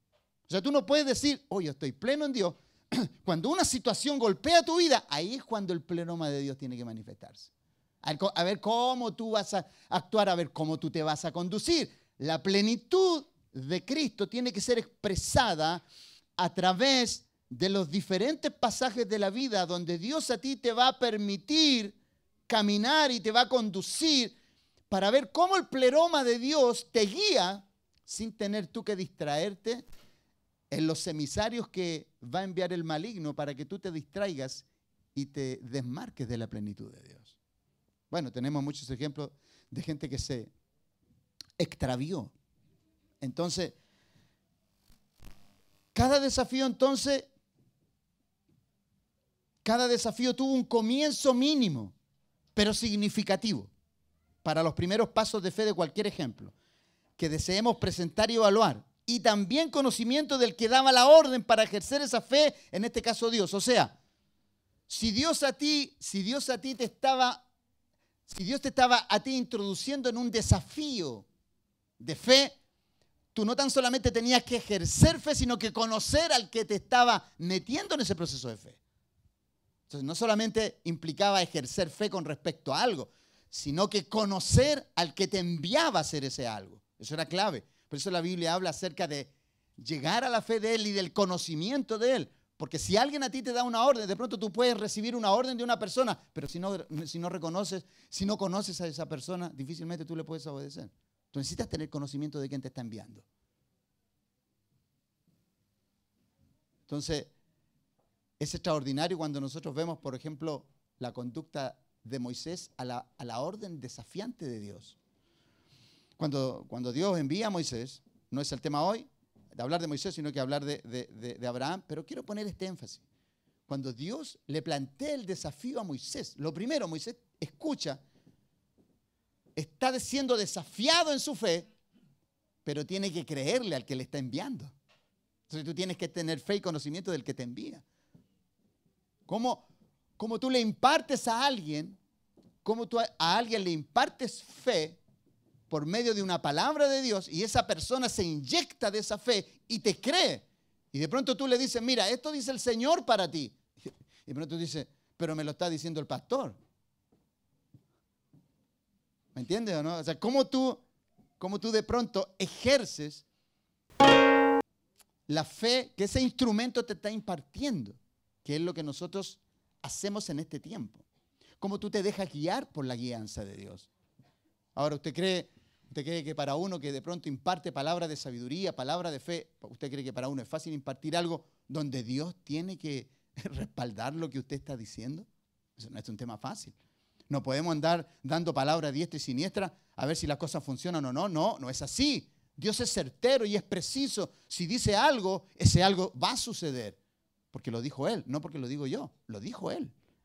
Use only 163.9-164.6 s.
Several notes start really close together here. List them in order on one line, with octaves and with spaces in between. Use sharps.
C#4 D#5 A#4 C5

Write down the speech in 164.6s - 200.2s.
la fe que ese instrumento te está impartiendo? Que es lo que nosotros hacemos en este tiempo. ¿Cómo tú te dejas guiar por la guianza de Dios? Ahora, ¿usted cree ¿Usted cree que para uno que de pronto imparte palabra de sabiduría, palabra de fe, usted cree que para uno es fácil impartir algo donde Dios tiene que respaldar lo que usted está diciendo? Eso no es un tema fácil. No podemos andar dando palabra diestra y siniestra a ver si las cosas funcionan o no. No, no es así. Dios es certero y es preciso. Si dice algo, ese algo va a suceder. Porque lo dijo Él, no porque lo digo yo, lo dijo Él.